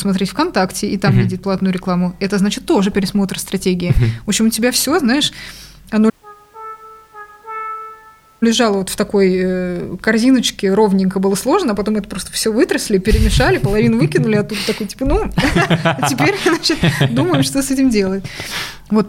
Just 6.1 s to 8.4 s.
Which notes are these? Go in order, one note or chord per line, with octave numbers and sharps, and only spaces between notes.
G#4
A4
G#4
A4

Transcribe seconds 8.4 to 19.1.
лежало вот в такой э, корзиночке, ровненько было сложно, а потом это просто все вытрясли, перемешали, половину выкинули, а тут такой, типа, ну, а теперь, значит, думаем, что с этим делать. Вот,